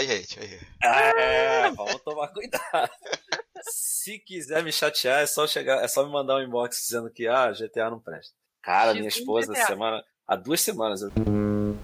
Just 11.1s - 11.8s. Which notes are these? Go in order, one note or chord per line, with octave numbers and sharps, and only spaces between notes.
A2
G#2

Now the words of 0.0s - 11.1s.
gente? É, vamos tomar cuidado. Se quiser me chatear, é só chegar, é só me mandar um inbox dizendo que ah, GTA não presta. Cara, minha esposa, semana, há duas semanas, eu